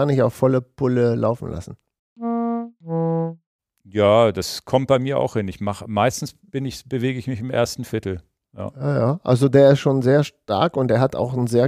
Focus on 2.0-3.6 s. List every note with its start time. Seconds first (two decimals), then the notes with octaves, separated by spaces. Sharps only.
2.19 A#3
2.83 E3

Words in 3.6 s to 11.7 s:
Ja, das kommt bei mir auch hin. Ich mache meistens bin ich, bewege ich mich im ersten Viertel. Ja, ja. Also der ist schon sehr stark und er hat auch einen sehr